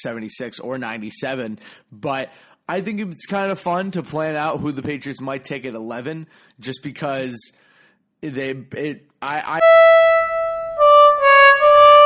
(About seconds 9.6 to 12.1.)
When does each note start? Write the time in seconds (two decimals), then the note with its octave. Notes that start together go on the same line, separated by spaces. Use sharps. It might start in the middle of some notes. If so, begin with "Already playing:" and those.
Already playing: E5
10.79 D5
11.20 C#5
11.62 D5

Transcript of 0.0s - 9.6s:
76 or 97, but I think it's kind of fun to plan out who the Patriots might take at 11, just because they it I,